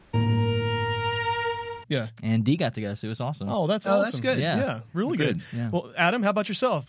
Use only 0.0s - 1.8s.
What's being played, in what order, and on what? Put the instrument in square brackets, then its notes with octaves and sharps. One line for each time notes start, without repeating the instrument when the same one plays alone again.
[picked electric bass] G1 A2 A#3 [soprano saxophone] A#4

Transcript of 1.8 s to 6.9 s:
Yeah. and D got to go, so it was awesome. Oh, that's Oh, awesome. that's good. Yeah, Yeah. really good. Good. Yeah. Well, Adam, how about yourself?